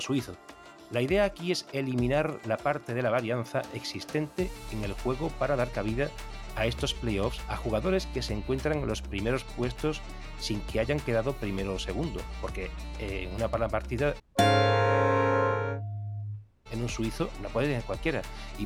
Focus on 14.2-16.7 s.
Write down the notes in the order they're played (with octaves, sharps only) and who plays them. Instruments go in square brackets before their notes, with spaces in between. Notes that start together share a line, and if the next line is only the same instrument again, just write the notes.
[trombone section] B1 A4 C5 [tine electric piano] G#2 [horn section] C#3 C#4 A#4 [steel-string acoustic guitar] F5